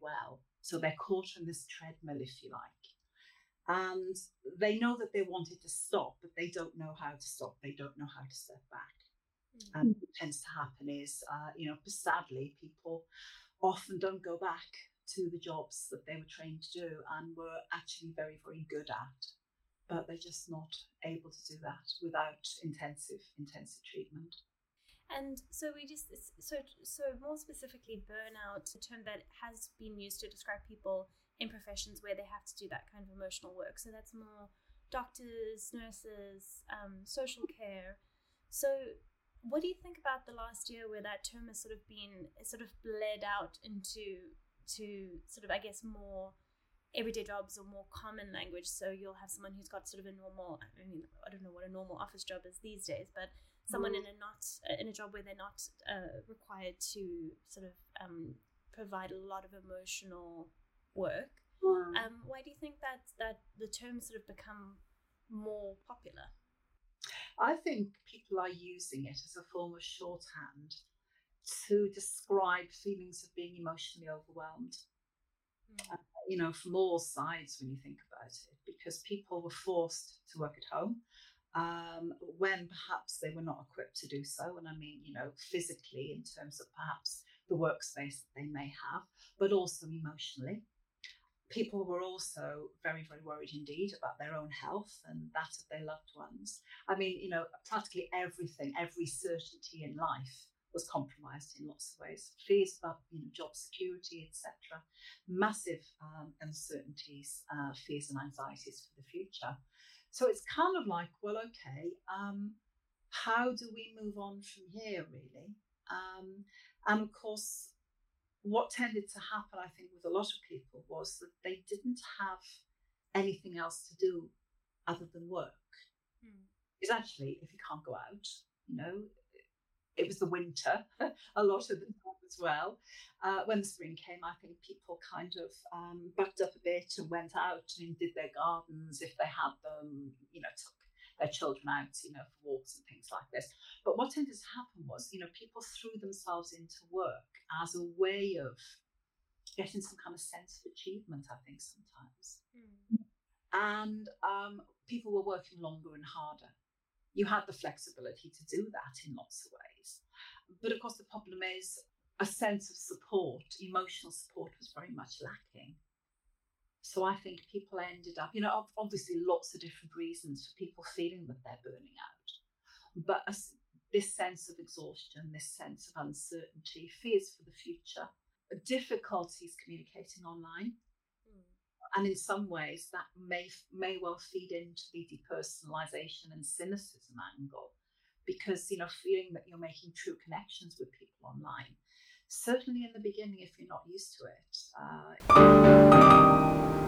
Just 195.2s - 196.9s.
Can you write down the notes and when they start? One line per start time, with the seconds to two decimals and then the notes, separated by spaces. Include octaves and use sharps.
195.30 D6
195.35 D2 D3 G3 D4 D#6
195.63 D2 D3 G3 D4
195.92 C3 D#3 G3 D#6
196.01 D6
196.10 D#6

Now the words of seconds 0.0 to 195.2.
well. So they're caught in this treadmill, if you like. And they know that they wanted to stop, but they don't know how to stop. They don't know how to step back. And what tends to happen is, uh, you know, sadly, people often don't go back to the jobs that they were trained to do and were actually very, very good at. But they're just not able to do that without intensive, intensive treatment. And so we just so so more specifically, burnout, a term that has been used to describe people in professions where they have to do that kind of emotional work. So that's more doctors, nurses, um, social care. So what do you think about the last year where that term has sort of been sort of bled out into to sort of I guess more everyday jobs or more common language. So you'll have someone who's got sort of a normal I mean I don't know what a normal office job is these days, but someone mm. in a not in a job where they're not uh, required to sort of um, provide a lot of emotional work. Mm. Um, why do you think that that the term sort of become more popular? I think people are using it as a form of shorthand to describe feelings of being emotionally overwhelmed. Mm. Uh, you know, from all sides when you think about it, because people were forced to work at home um, when perhaps they were not equipped to do so. And I mean, you know, physically in terms of perhaps the workspace that they may have, but also emotionally. People were also very, very worried indeed about their own health and that of their loved ones. I mean, you know, practically everything, every certainty in life was compromised in lots of ways. Fears about you know, job security, etc. Massive um, uncertainties, uh, fears and anxieties for the future. So it's kind of like, well, okay, um, how do we move on from here, really? Um, and of course, what tended to happen, I think, with a lot of people was that they didn't have anything else to do other than work. Is actually, if you can't go out, you know, it was the winter a lot of the time as well. Uh, when the spring came, I think people kind of um, bucked up a bit and went out and did their gardens if they had them, you know, took their children out, you know, for walks and things like this. But what tended to happen was, you know, people threw themselves into work as a way of getting some kind of sense of achievement, I think, sometimes. Mm. And um, people were working longer and harder you had the flexibility to do that in lots of ways. But of course, the problem is a sense of support, emotional support was very much lacking. So I think people ended up, you know, obviously lots of different reasons for people feeling that they're burning out. But this sense of exhaustion, this sense of uncertainty, fears for the future, difficulties communicating online, and in some ways, that may may well feed into the depersonalization and cynicism angle, because you know, feeling that you're making true connections with people online, certainly in the beginning, if you're not used to it, uh,